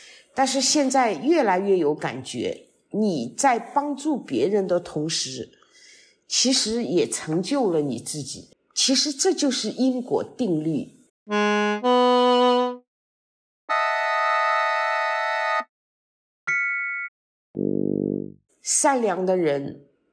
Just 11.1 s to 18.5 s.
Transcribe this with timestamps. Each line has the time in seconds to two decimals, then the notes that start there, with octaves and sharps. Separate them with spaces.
11.30 G#3
11.83 B3
13.69 D#5 E5 F#5 A5 D#6 E6
16.47 F6 B6 C#7
17.56 G1